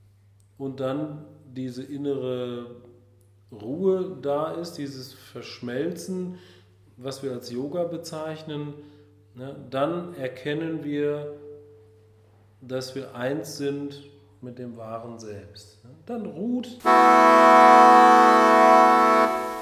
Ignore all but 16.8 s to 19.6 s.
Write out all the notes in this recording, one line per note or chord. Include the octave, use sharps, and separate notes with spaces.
A3 B3 E4 F#4 A4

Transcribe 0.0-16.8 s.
und dann diese innere Ruhe da ist, dieses Verschmelzen, was wir als Yoga bezeichnen, ne, dann erkennen wir, dass wir eins sind mit dem wahren Selbst. Dann ruht